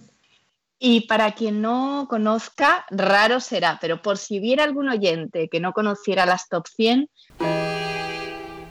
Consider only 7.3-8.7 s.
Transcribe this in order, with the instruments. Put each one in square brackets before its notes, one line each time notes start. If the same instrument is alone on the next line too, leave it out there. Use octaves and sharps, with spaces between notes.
[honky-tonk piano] E3 [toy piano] F4 D#5 [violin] G4 [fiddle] G#4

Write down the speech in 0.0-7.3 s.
Y para quien no conozca, raro será, pero por si hubiera algún oyente que no conociera las top 100,